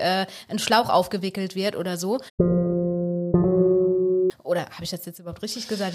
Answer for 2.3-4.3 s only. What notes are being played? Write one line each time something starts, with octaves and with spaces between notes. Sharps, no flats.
F3
F3
F#3